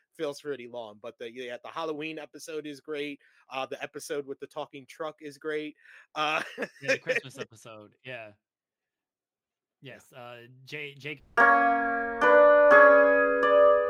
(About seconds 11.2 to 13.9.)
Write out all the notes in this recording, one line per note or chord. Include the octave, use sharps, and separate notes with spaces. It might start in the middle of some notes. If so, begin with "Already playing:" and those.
A#3 C#4
D4 B4
C#4 G#4
D5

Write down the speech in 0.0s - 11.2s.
feels pretty long. But the yeah, the Halloween episode is great. Uh the episode with the talking truck is great. Uh yeah, the Christmas episode. Yeah. Yes. Uh Jay, Jake